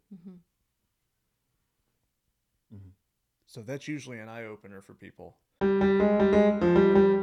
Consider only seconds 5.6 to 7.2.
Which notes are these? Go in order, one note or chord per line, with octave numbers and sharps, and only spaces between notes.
G3
G3
G#3
G3
G#3
F3
G3
G3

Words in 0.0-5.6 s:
Mm-hmm. So that's usually an eye opener for people,